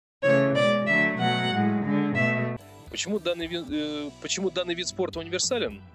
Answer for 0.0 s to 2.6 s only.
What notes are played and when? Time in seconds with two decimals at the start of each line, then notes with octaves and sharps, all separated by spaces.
0.23 C#3 E3 A3 C#5
0.55 B2 G#3 D5
0.87 D3 F#3 A3 E5
1.19 B2 F#3 A3 F#5
1.51 A2 G#3
1.83 D3 G#3
2.15 B2 A3 E5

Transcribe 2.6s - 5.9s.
Почему данный, э, почему данный вид спорта универсален?